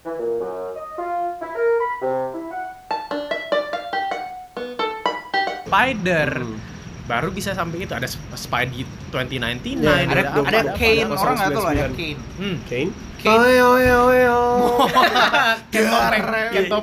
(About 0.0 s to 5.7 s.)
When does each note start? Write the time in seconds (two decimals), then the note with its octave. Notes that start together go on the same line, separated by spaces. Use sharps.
0.05 E3
0.18 A#2
0.40 F#2
0.76 D#5
0.97 F4
1.41 E4
1.55 A#4
1.79 B5
2.02 C3
2.33 E4
2.51 F#5
2.91 A5
3.11 D4
3.31 E5
3.52 D5
3.73 F5
3.93 G4
4.11 F#5
4.57 B3
4.79 A4
5.06 B5
5.34 G4
5.47 F#5